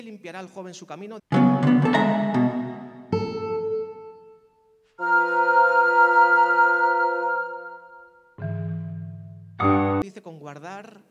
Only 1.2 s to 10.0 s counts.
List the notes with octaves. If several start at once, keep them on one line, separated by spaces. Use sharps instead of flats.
C#3 F#3 B3
D3 B3
E2 A4
G#3 E5 A#5
B2
A4
F3 B4 A#5 F6
G#2 D3 E3
G2 D4 F#5 D6 D#6 C#7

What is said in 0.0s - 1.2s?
limpiará el joven su camino?